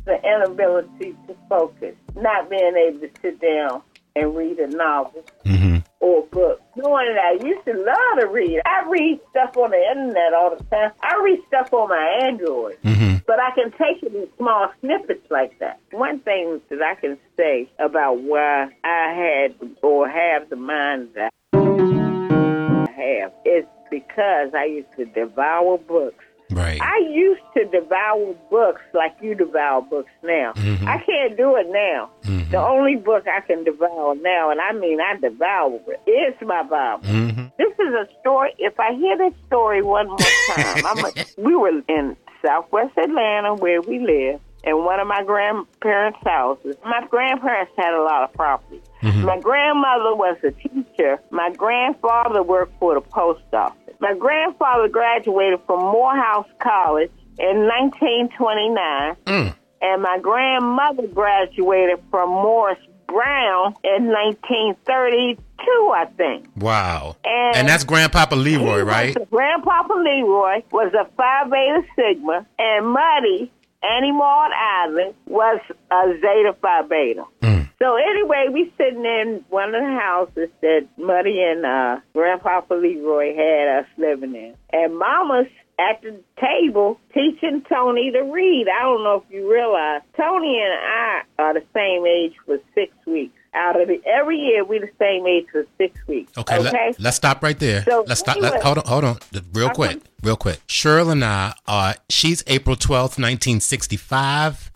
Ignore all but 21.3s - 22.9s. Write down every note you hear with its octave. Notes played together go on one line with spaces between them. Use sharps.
D3 G3 A3 D#4
G3
F#3
D3 A3 D#4
D3 D#3 F#3 C4 D#4
D3 F#3 C4 D#4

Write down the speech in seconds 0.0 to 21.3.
The inability to focus, not being able to sit down and read a novel. Mm-hmm or book. Doing that, I used to love to read. I read stuff on the internet all the time. I read stuff on my Android. Mm-hmm. But I can take it in small snippets like that. One thing that I can say about why I had or have the mind that